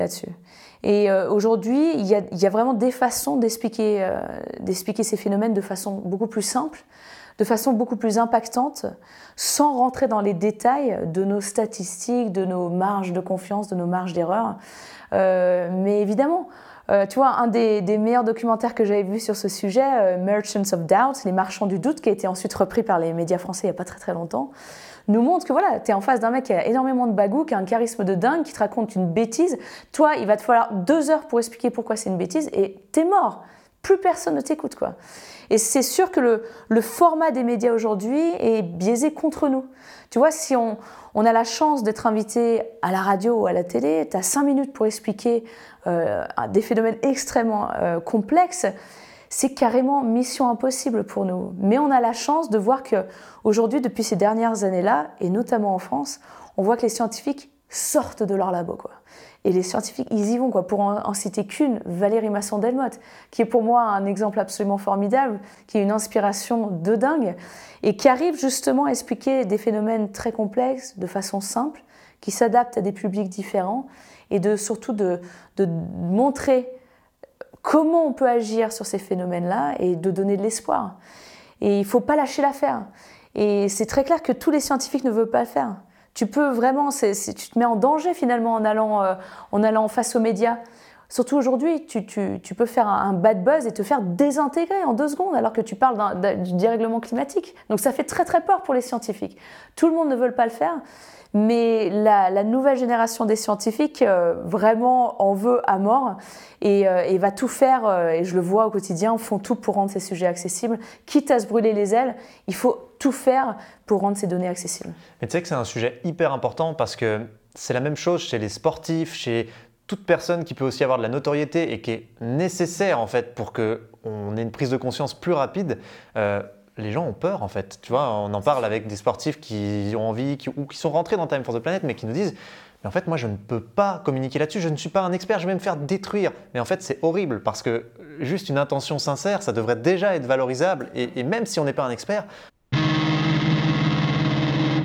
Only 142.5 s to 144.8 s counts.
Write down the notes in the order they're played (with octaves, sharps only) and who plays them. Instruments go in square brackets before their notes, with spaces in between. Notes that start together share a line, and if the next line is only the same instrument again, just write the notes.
[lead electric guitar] C#2 D#3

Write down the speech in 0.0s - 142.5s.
là-dessus. Et euh, aujourd'hui, il, il, y a vraiment des façons d'expliquer, d'expliquer ces phénomènes de façon beaucoup plus simple de façon beaucoup plus impactante, sans rentrer dans les détails de nos statistiques, de nos marges de confiance, de nos marges d'erreur. Euh, mais évidemment, euh, tu vois, un des, meilleurs documentaires que j'avais vu sur ce sujet, euh, Merchants of Doubt, les marchands du doute, qui a été ensuite repris par les médias français il n'y a pas très très longtemps, nous montre que voilà, tu es en face d'un mec qui a énormément de bagou, qui a un charisme de dingue, qui te raconte une bêtise. Toi, il va te falloir deux heures pour expliquer pourquoi c'est une bêtise et t'es mort. Plus personne ne t'écoute, quoi. Et c'est sûr que le, format des médias aujourd'hui est biaisé contre nous. Tu vois, si on, a la chance d'être invité à la radio ou à la télé, tu as cinq minutes pour expliquer euh, des phénomènes extrêmement euh, complexes, c'est carrément mission impossible pour nous. Mais on a la chance de voir que aujourd'hui, depuis ces dernières années-là, et notamment en France, on voit que les scientifiques sortent de leur labo. Quoi. Et les scientifiques, ils y vont. Quoi. Pour en, citer qu'une, Valérie Masson-Delmotte, qui est pour moi un exemple absolument formidable, qui est une inspiration de dingue, et qui arrive justement à expliquer des phénomènes très complexes de façon simple, qui s'adaptent à des publics différents, et de, surtout de, de montrer comment on peut agir sur ces phénomènes-là et de donner de l'espoir. Et il ne faut pas lâcher l'affaire. Et c'est très clair que tous les scientifiques ne veulent pas le faire tu peux vraiment, tu te mets en danger finalement en allant, euh, en allant face aux médias. Surtout aujourd'hui, tu, peux faire un, bad buzz et te faire désintégrer en deux secondes alors que tu parles du dérèglement climatique. Donc ça fait très très peur pour les scientifiques. Tout le monde ne veut pas le faire. Mais la, nouvelle génération des scientifiques euh, vraiment en veut à mort et, euh, va tout faire, et je le vois au quotidien, font tout pour rendre ces sujets accessibles. Quitte à se brûler les ailes, il faut tout faire pour rendre ces données accessibles. Mais tu sais que c'est un sujet hyper important parce que c'est la même chose chez les sportifs, chez toute personne qui peut aussi avoir de la notoriété et qui est nécessaire en fait pour qu'on ait une prise de conscience plus rapide les gens ont peur en fait. Tu vois, on en parle avec des sportifs qui ont envie ou qui sont rentrés dans Time for the Planet, mais qui nous disent Mais en fait, moi, je ne peux pas communiquer là-dessus, je ne suis pas un expert, je vais me faire détruire. Mais en fait, c'est horrible parce que juste une intention sincère, ça devrait déjà être valorisable. Et, même si on n'est pas un expert,